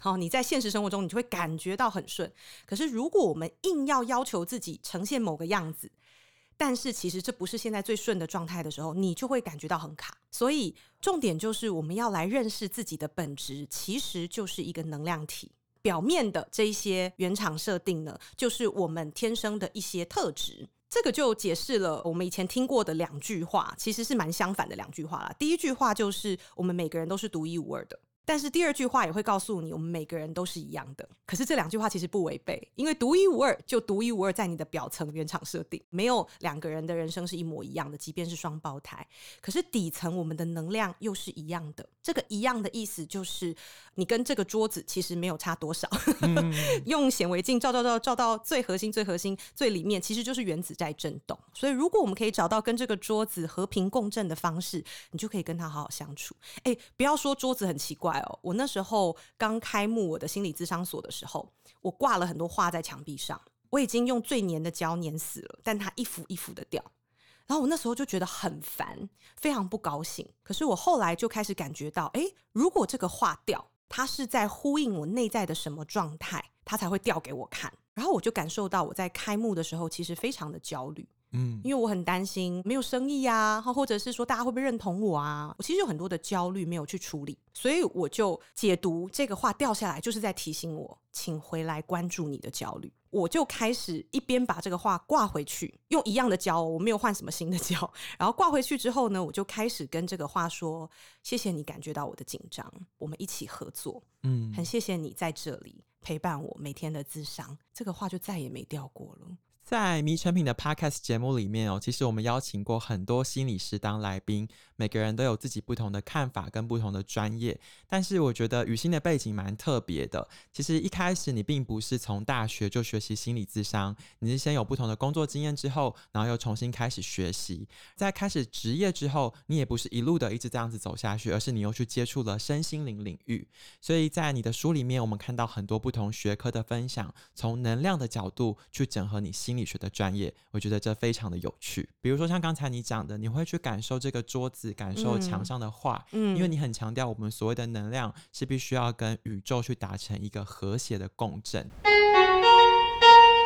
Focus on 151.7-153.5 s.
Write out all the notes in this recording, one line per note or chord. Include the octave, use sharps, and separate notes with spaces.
G#4
F#4
A#4
A#4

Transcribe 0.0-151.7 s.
好，你在现实生活中，你就会感觉到很顺。可是如果我们硬要要求自己呈现某个样子，但是其实这不是现在最顺的状态的时候，你就会感觉到很卡。所以重点就是我们要来认识自己的本质，其实就是一个能量体。表面的这一些原厂设定呢，就是我们天生的一些特质。这个就解释了我们以前听过的两句话，其实是蛮相反的两句话啦。第一句话就是我们每个人都是独一无二的。但是第二句话也会告诉你，我们每个人都是一样的。可是这两句话其实不违背，因为独一无二就独一无二，在你的表层原厂设定，没有两个人的人生是一模一样的，即便是双胞胎。可是底层我们的能量又是一样的。这个一样的意思就是，你跟这个桌子其实没有差多少。嗯、用显微镜照照照照到最核心、最核心、最里面，其实就是原子在震动。所以，如果我们可以找到跟这个桌子和平共振的方式，你就可以跟他好好相处。哎，不要说桌子很奇怪。我那时候刚开幕我的心理咨商所的时候，我挂了很多画在墙壁上，我已经用最粘的胶粘死了，但它一幅一幅的掉，然后我那时候就觉得很烦，非常不高兴。可是我后来就开始感觉到，诶，如果这个画掉，它是在呼应我内在的什么状态，它才会掉给我看。然后我就感受到我在开幕的时候其实非常的焦虑。嗯，因为我很担心没有生意啊，或者是说大家会不会认同我啊？我其实有很多的焦虑没有去处理，所以我就解读这个话掉下来，就是在提醒我，请回来关注你的焦虑。我就开始一边把这个话挂回去，用一样的胶，我没有换什么新的胶。然后挂回去之后呢，我就开始跟这个话说：谢谢你感觉到我的紧张，我们一起合作。嗯，很谢谢你在这里陪伴我每天的咨商。这个话就再也没掉过了。在迷成品的 Podcast 节目里面哦，其实我们邀请过很多心理师当来宾，每个人都有自己不同的看法跟不同的专业。但是我觉得雨欣的背景蛮特别的。其实一开始你并不是从大学就学习心理咨商，你是先有不同的工作经验之后，然后又重新开始学习。在开始职业之后，你也不是一路的一直这样子走下去，而是你又去接触了身心灵领域。所以在你的书里面，我们看到很多不同学科的分享，从能量的角度去整合你心。理学的专业，我觉得这非常的有趣。比如说像刚才你讲的，你会去感受这个桌子，感受墙上的画，嗯，因为你很强调我们所谓的能量是必须要跟宇宙去达成一个和谐的共振。